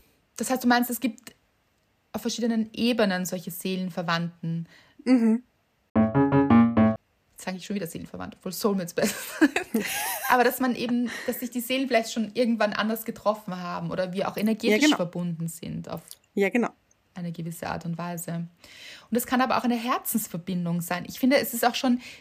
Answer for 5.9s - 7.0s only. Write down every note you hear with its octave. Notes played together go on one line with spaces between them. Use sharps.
A2
C#3
C#3
A#2
A2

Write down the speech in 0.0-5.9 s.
Das heißt, du meinst, es gibt auf verschiedenen Ebenen solche Seelenverwandten. Mhm.